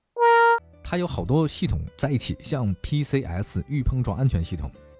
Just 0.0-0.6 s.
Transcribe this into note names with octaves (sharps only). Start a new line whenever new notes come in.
A#4